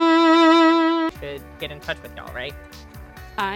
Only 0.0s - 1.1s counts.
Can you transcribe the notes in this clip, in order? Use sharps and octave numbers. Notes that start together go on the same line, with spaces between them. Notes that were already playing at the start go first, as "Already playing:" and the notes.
Already playing: E4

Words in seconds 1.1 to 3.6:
should get in touch with y'all, right? I